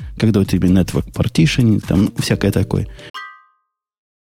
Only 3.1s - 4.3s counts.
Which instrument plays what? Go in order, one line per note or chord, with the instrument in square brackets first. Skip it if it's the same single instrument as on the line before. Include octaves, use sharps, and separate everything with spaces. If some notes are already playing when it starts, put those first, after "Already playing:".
[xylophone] C6 D6 D#6 G6 B6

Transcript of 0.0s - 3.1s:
когда у тебя network partitioning, там всякое такое.